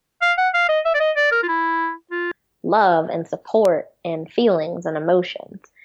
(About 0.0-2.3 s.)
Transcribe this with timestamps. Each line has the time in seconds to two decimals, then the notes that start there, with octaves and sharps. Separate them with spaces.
0.22 F5
0.38 F#5
0.54 F5
0.69 D#5
0.85 E5
0.94 D5
1.00 D#5
1.16 D5
1.32 A#4
1.43 F4
1.48 E4
2.11 F4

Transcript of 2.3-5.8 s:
love and support and feelings and emotions.